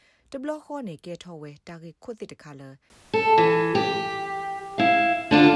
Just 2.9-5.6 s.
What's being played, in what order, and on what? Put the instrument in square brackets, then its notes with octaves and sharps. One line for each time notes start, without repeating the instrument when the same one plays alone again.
[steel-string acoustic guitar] A4
E3
G4
E4 F5
D3 D4 F4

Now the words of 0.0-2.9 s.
တဘလခေါနေကဲထောဝဲတာဂေခုတိတခါလ